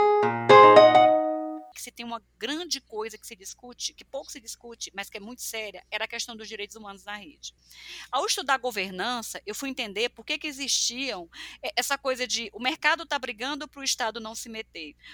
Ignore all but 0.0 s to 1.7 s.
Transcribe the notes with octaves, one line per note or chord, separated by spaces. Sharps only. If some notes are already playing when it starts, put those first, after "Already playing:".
Already playing: G#4
A#2
G#4 C5
D#4
D#5 F#5
F#5